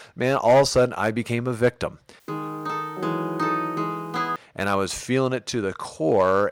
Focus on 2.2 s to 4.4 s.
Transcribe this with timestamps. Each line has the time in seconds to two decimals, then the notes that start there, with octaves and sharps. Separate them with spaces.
2.28 D#3 G#3
2.65 D#4 A4
2.97 F#3
3.02 E3 G#3
3.39 D#4 A4
3.77 E3 G#3
4.14 B3 E4 G#4